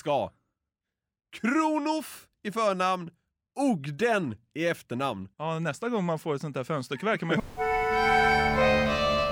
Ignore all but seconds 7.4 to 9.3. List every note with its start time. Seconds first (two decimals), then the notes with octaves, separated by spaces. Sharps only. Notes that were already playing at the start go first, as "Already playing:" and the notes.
7.57 A4 F#5 B5
7.93 D2 G5
8.55 C5 D#5
8.88 D5 E5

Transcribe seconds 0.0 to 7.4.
ska. Kronof i förnamn, Ogden i efternamn. Ja, nästa gång man får ett sånt där fönsterkuvert kan man ju